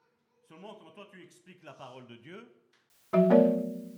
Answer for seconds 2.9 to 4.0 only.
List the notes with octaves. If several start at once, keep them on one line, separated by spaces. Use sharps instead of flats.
F3 F#3 F#4 E5
A3 B3 A#4 C#5 D5